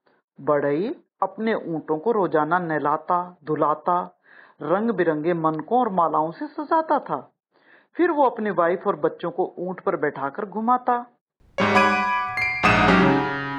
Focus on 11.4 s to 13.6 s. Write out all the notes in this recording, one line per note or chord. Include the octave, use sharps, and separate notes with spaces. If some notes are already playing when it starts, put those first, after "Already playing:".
G#2 G3 C#5
F#5 B5 D6 G#6 D7 D#7
C7 D7
A#1 G#2 F#5 D#6 E7
F#3 C#4 D#4 G4
C#3